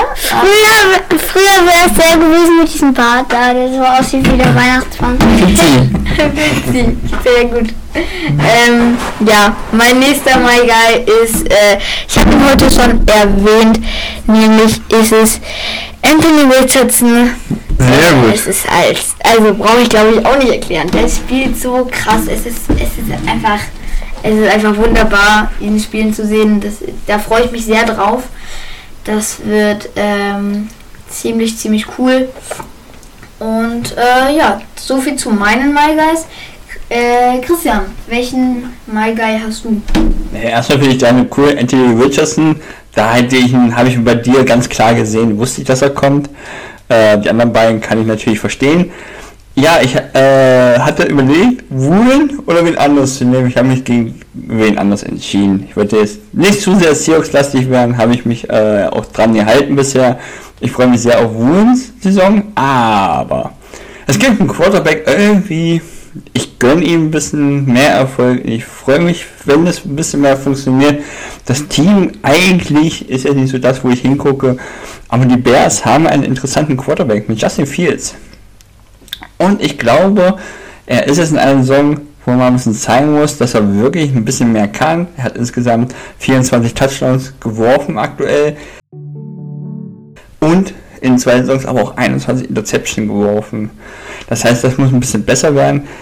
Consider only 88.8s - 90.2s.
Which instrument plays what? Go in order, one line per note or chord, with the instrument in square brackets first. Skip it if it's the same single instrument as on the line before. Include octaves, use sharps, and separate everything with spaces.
[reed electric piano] D3 F#4
F#3 A3 A4
D3
F#3 A3
A2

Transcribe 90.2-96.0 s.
und in zwei Saisons aber auch 21 Interception geworfen. Das heißt, das muss ein bisschen besser werden.